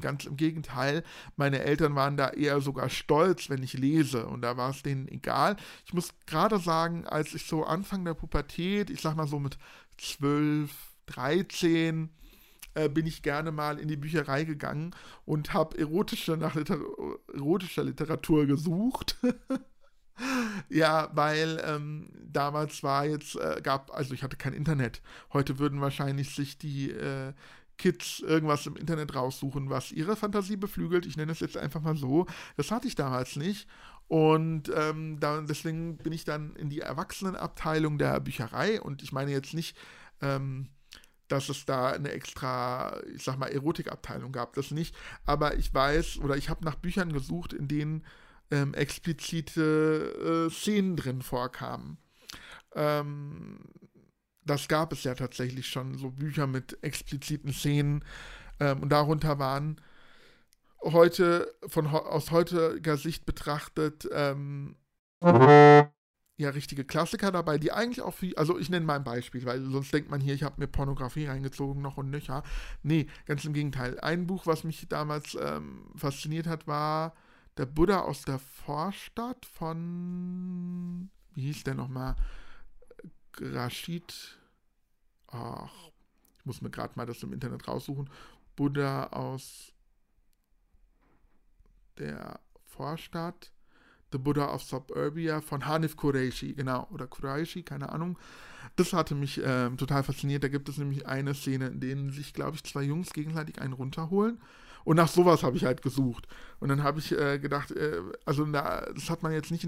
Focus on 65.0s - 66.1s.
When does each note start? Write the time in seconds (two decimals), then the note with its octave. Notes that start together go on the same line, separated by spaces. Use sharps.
65.24 F3
65.31 A#2
65.38 C3
65.45 D3